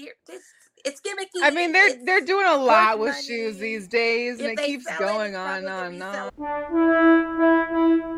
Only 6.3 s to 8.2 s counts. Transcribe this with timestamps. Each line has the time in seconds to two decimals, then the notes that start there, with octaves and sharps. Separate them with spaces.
6.39 D4
6.72 E4
7.37 E4
7.71 E4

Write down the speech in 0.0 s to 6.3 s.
here this it's gimmicky. I mean, they're it's- they're doing a lot with money. shoes these days, and if it they keeps going it, on and on resell